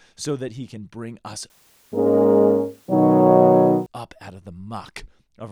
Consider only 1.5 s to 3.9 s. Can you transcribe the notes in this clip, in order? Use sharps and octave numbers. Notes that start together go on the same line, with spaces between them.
G#2 G#3 A#3 C#4 A#4
B2 D#3 F#3 D#4 C#5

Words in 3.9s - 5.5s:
up out of the muck of